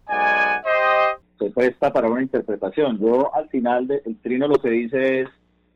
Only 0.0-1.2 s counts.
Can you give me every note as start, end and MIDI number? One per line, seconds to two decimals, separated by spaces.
0.10 0.55 35
0.10 0.55 56
0.10 0.55 74
0.10 0.55 78
0.10 0.55 80
0.66 1.10 67
0.66 1.10 72
0.66 1.10 75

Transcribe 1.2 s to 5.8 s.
se presta para una interpretación. Yo al final del trino lo que dice es,